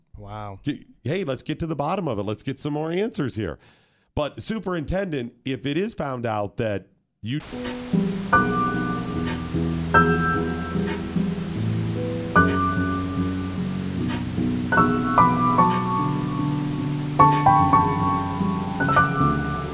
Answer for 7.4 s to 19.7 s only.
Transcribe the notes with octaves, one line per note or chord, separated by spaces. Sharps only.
B3
G3
B1 D6 F#6
B1
E2
E2
E2 E6 G6
E2
G3
G3
A2
B3
F#2 D6 F#6
F#2
F#2
F#1
B1
B1
F#6
B1 C#6 E6
B2 B5 D6
F#3 A5 C#6
D3
D3
D3
D3 A5 C#6
G5 B5
F#2
A5 C#6
F#2
G3
C#3 F#6
E6
D6 F#6
D2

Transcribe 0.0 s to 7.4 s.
Wow. Hey, let's get to the bottom of it. Let's get some more answers here. But, superintendent, if it is found out that you